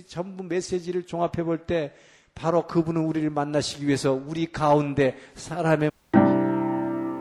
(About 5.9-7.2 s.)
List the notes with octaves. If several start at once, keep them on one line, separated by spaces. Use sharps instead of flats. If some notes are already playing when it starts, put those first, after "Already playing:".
C3 G3 D4 E4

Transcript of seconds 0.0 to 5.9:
전부 메시지를 종합해 볼때 바로 그분은 우리를 만나시기 위해서 우리 가운데 사람의